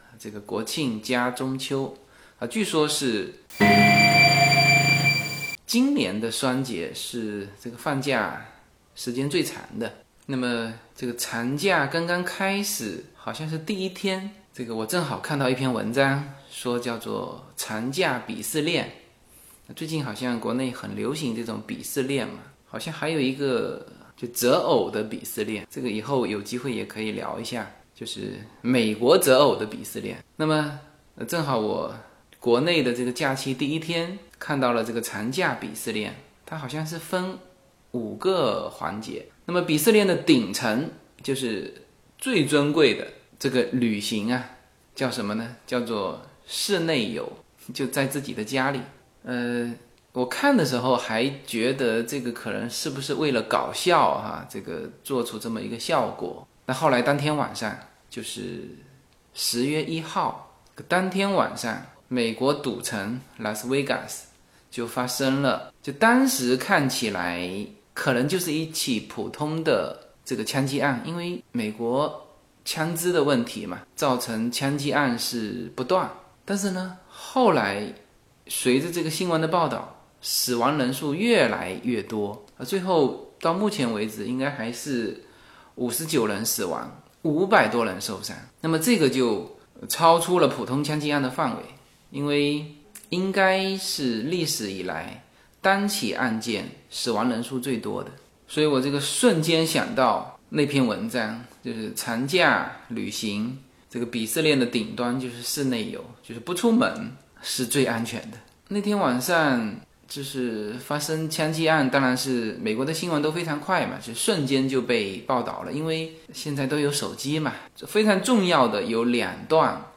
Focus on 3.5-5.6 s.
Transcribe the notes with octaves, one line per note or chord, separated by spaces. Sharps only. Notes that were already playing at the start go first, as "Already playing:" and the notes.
G#2 C#3 E3 F5 B6 D7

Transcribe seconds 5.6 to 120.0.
今年的双节是这个放假时间最长的。那么这个长假刚刚开始，好像是第一天，这个我正好看到一篇文章，说叫做长假鄙视链。最近好像国内很流行这种鄙视链嘛，好像还有一个就择偶的鄙视链。这个以后有机会也可以聊一下，就是美国择偶的鄙视链。那么正好我。国内的这个假期第一天看到了这个长假鄙视链，它好像是分五个环节。那么鄙视链的顶层就是最尊贵的这个旅行啊，叫什么呢？叫做室内游，就在自己的家里。呃，我看的时候还觉得这个可能是不是为了搞笑哈，这个做出这么一个效果。那后来当天晚上就是十月一号，当天晚上。美国赌城拉斯维加斯就发生了，就当时看起来可能就是一起普通的这个枪击案，因为美国枪支的问题嘛，造成枪击案是不断。但是呢，后来随着这个新闻的报道，死亡人数越来越多，啊，最后到目前为止应该还是五十九人死亡，五百多人受伤。那么这个就超出了普通枪击案的范围。因为应该是历史以来单起案件死亡人数最多的，所以我这个瞬间想到那篇文章，就是长假旅行这个鄙视链的顶端就是室内游，就是不出门是最安全的。那天晚上就是发生枪击案，当然是美国的新闻都非常快嘛，就瞬间就被报道了，因为现在都有手机嘛，非常重要的有两段。